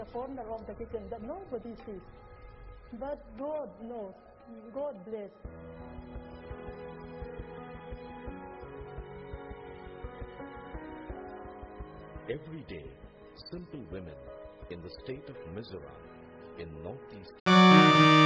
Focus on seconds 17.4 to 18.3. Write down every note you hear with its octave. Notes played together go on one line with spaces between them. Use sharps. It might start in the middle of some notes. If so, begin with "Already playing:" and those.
F#3 D5
D#3
D#3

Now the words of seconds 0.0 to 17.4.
the corner of the kitchen that nobody sees. But God knows. God bless. Every day, simple women in the state of Mizoram in northeast